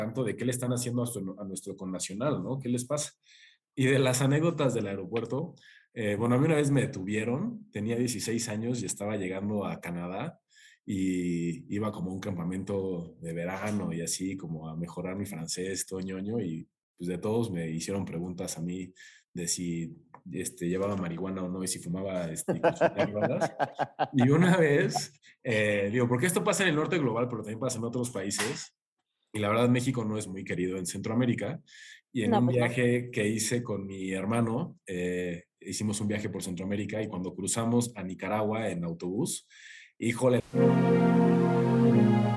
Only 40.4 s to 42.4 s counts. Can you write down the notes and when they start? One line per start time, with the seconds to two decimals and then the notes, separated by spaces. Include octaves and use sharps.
40.52 C3 F3 A#3 A#4
41.18 A#4
41.86 A#2 G#3 G#4